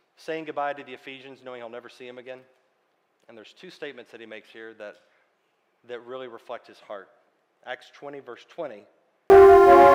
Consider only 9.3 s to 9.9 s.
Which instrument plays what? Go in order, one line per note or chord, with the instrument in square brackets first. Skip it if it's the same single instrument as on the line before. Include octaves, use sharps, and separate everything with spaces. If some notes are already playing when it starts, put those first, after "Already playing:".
Already playing: [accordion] F4 [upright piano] G4
[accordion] C#4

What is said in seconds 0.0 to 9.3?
saying goodbye to the Ephesians, knowing he'll never see them again. And there's two statements that he makes here that, that really reflect his heart. Acts 20, verse 20,